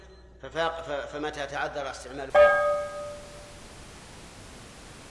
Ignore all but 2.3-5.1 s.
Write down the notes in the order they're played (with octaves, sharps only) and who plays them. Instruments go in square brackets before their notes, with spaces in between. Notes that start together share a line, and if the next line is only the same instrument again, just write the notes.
[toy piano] D5 G5 D#6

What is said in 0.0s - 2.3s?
ففاق فمتى تعذر استعمال